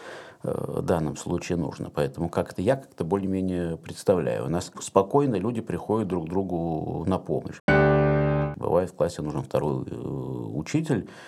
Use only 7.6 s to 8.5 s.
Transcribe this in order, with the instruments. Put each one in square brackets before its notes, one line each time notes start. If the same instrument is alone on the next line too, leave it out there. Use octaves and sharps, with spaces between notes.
[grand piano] D2 D4 G4 F#6 C#7